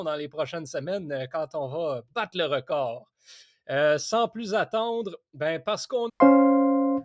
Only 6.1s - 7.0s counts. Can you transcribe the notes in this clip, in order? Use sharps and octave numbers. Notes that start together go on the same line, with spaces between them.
C#4 C5 F5 C6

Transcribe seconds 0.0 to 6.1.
dans les prochaines semaines euh, quand on va battre le record. Euh, sans plus attendre, ben parce qu'on